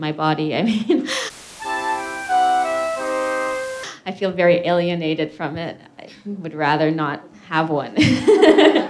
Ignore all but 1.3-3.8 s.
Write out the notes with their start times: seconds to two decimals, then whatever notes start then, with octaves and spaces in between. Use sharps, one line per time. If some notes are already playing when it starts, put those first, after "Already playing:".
1.62 C4 E4 G4 A5
1.96 G5
2.29 C4 E4 G4 F#5
2.63 E5
2.96 C4 D#4 G4 C5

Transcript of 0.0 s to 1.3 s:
my body. I mean,